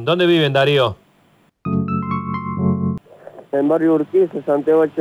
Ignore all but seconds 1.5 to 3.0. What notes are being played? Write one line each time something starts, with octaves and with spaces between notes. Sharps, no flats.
F#2 C#3 F#3 A3 D#6
E6
C6
C#6
C6
F#2 C#3 F#3 A3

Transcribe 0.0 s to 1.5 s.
¿Dónde viven, Darío?